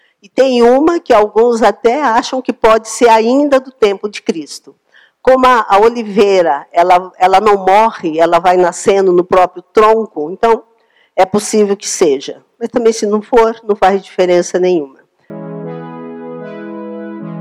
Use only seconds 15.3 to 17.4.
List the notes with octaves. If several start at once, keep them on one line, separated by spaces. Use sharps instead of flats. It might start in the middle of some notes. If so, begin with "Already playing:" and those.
Already playing: E3 G#3 C#4 E4
E3 B3 G#4 B4
G#3 E4 B4
E3 G#3 C#4